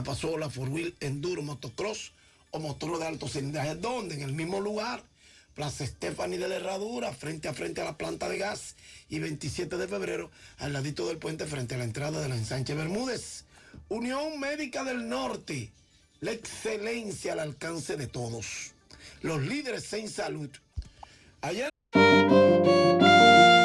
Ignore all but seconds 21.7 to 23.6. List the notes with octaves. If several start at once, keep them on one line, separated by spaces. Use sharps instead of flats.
G2 A#4
G2
G2 C5
F3
F3 C#5
F3
G2 F5
A#3
F3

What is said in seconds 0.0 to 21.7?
pasola, four wheel, enduro, motocross o motor de alto cilindraje. ¿Dónde? En el mismo lugar. Plaza Stephanie de la Herradura, frente a frente a la planta de gas y 27 de febrero, al ladito del puente frente a la entrada de la ensanche Bermúdez. Unión Médica del Norte, la excelencia al alcance de todos. Los líderes en salud. Ayer